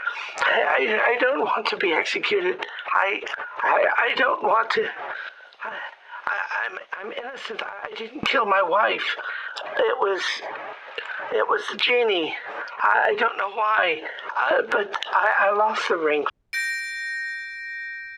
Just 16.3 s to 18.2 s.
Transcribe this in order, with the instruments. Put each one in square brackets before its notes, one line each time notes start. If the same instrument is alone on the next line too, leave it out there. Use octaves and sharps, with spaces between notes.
[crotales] G6 A#6 D7